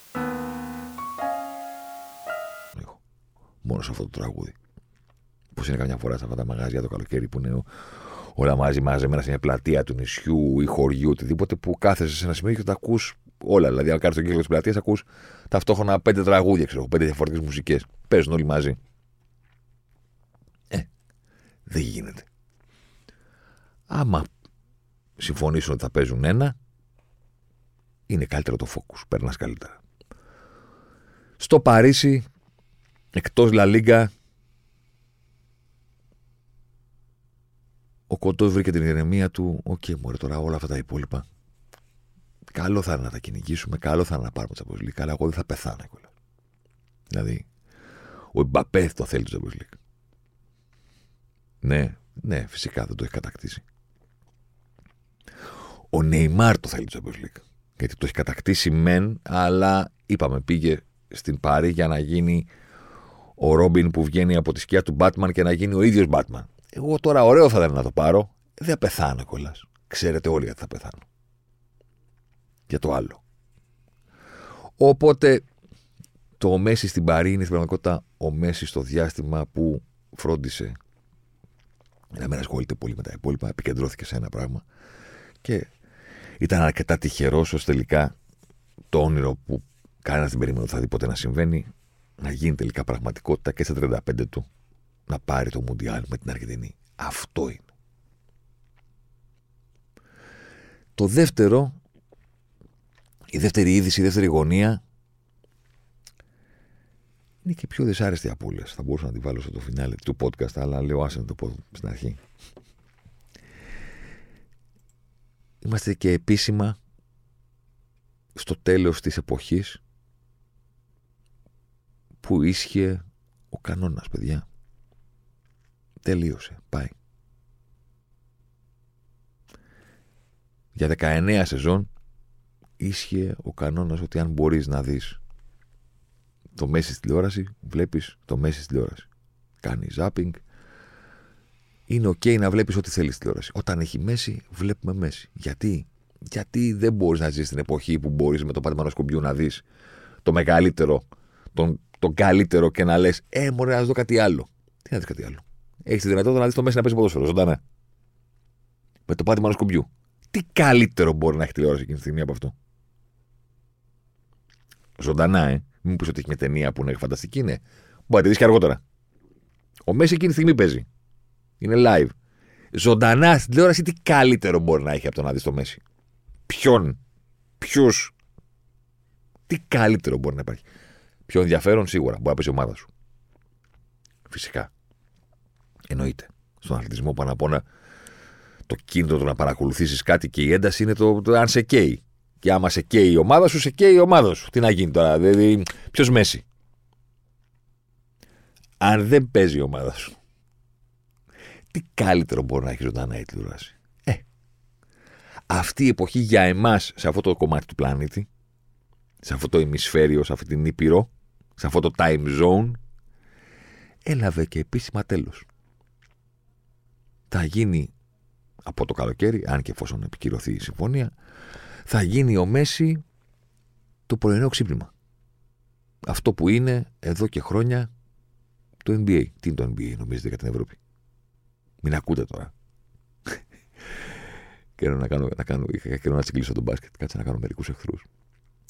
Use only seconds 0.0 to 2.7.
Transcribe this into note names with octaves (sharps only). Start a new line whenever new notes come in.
D#2 B3 E6
C#6
C#4 D#5 F5 G#5
D#5 E5 F6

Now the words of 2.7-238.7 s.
τον ήχο. Μόνος σε αυτό το τραγούδι. Πώς είναι καμιά φορά σε αυτά τα μαγαζιά το καλοκαίρι που είναι όλα μαζί μαζεμένα σε μια πλατεία του νησιού ή χωριού, οτιδήποτε, που κάθεσαι σε ένα σημείο και τα ακούς όλα. Δηλαδή, αν κάνει τον κύκλο της πλατείας, ακούς ταυτόχρονα πέντε τραγούδια, ξέρω πέντε διαφορετικές μουσικές. Παίζουν όλοι μαζί. Δεν γίνεται. Άμα συμφωνήσουν ότι θα παίζουν ένα, είναι καλύτερο το focus. Περνάς καλύτερα. Στο Παρίσι, εκτός Λα Λίγκα, ο κοντός βρήκε την ηρεμία του. OK, okay, μωρέ, τώρα όλα αυτά τα υπόλοιπα. Καλό θα είναι να τα κυνηγήσουμε, καλό θα είναι να πάρουμε Champions League, αλλά εγώ δεν θα πεθάνω κιόλα. Δηλαδή, ο Μπαπέ το θέλει το Champions League. Ναι, ναι, φυσικά δεν το έχει κατακτήσει. Ο Νεϊμάρ το θέλει το Champions League. Γιατί το έχει κατακτήσει μεν, αλλά είπαμε, πήγε στην Πάρη για να γίνει ο Ρόμπιν που βγαίνει από τη σκιά του Batman και να γίνει ο ίδιος Batman. Εγώ τώρα ωραίο θα ήταν να το πάρω. Δεν θα πεθάνω κιόλας. Ξέρετε όλοι γιατί θα πεθάνω. Για το άλλο. Οπότε το Μέση στην Παρή είναι στην πραγματικότητα ο Μέση στο διάστημα που φρόντισε να μην ασχολείται πολύ με τα υπόλοιπα, επικεντρώθηκε σε ένα πράγμα και ήταν αρκετά τυχερός ώστε τελικά το όνειρο που κανένας δεν περίμενε ότι θα δει ποτέ να συμβαίνει να γίνει τελικά πραγματικότητα και στα 35 του να πάρει το Μουντιάλ με την Αργεντινή. Αυτό είναι. Το δεύτερο, η δεύτερη είδηση, η δεύτερη γωνία είναι και πιο δυσάρεστη από όλες. Θα μπορούσα να τη βάλω στο φινάλε του podcast, αλλά λέω άσε να το πω στην αρχή. Είμαστε και επίσημα στο τέλος της εποχής που ίσχυε ο κανόνας, παιδιά. Τελείωσε. Πάει. Για 19 σεζόν ίσχυε ο κανόνας ότι αν μπορείς να δεις το μέση στη τηλεόραση, βλέπεις το μέση στη τηλεόραση. Κάνεις zapping. Είναι ok να βλέπεις ό,τι θέλεις στη τηλεόραση. Όταν έχει μέση, βλέπουμε μέση. Γιατί; Γιατί δεν μπορείς να ζεις στην εποχή που μπορείς με το πάτημα σκομπιού να δεις το μεγαλύτερο, τον, τον καλύτερο και να λες «Ε, μωρέ, να δω κάτι άλλο». Τι να δεις κάτι άλλο. Έχεις τη δυνατότητα να δεις το Μέση να παίζει ποδόσφαιρο, ζωντανά. Με το πάτημα ενός κουμπιού. Τι καλύτερο μπορεί να έχει τηλεόραση εκείνη τη στιγμή από αυτό; Ζωντανά, ε. Μην πεις ότι έχει μια ταινία που είναι φανταστική, είναι. Μπορεί να τη δεις και αργότερα. Ο Μέση εκείνη τη στιγμή παίζει. Είναι live. Ζωντανά στην τηλεόραση, τι καλύτερο μπορεί να έχει από το να δεις το Μέση; Ποιον, ποιους; Τι καλύτερο μπορεί να υπάρχει; Πιο ενδιαφέρον σίγουρα. Μπορεί να παίζει η ομάδα σου. Φυσικά. Εννοείται. Στον αθλητισμό πάνω απ' όλα το κίνητρο του να παρακολουθήσεις κάτι και η ένταση είναι το, το αν σε καίει. Και άμα σε καίει η ομάδα σου, σε καίει η ομάδα σου. Τι να γίνει τώρα, δηλαδή, ποιος μέση; Αν δεν παίζει η ομάδα σου, τι καλύτερο μπορεί να έχει ζωντανά η τηλεόραση. Ε, αυτή η εποχή για εμάς σε αυτό το κομμάτι του πλανήτη, σε αυτό το ημισφαίριο, σε αυτή την Ήπειρο, σε αυτό το time zone, έλαβε και επίσημα τέλος θα γίνει από το καλοκαίρι, αν και εφόσον επικυρωθεί η συμφωνία, θα γίνει ο Μέση το πρωινό ξύπνημα. Αυτό που είναι εδώ και χρόνια το NBA. Τι είναι το NBA, νομίζετε, για την Ευρώπη; Μην ακούτε τώρα. και να κάνω, να κάνω, είχα καιρό να τσιγκλίσω το μπάσκετ. Κάτσε να κάνω μερικούς εχθρούς.